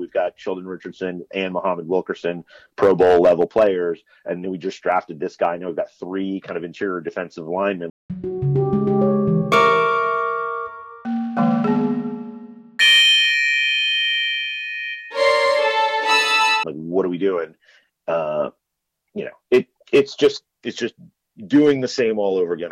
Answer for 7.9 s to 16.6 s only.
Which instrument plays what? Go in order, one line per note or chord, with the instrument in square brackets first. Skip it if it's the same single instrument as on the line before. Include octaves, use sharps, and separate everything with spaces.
[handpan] F#3
F#4
C#3
G4
G#3
G4
C#5
E3
[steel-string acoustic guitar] A#4 E5 [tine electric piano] C#6 D6 F6
[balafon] A#3
D#3 F3 G#3 A#3
B3 G#4
[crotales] A6 A#6 D7 D#7 G7
[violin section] A#4 C#5 D5 C6
A4
A4 A5 B5 D#6 E6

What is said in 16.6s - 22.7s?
Like, what are we doing? Uh, you know, it, it's just, it's just doing the same all over again.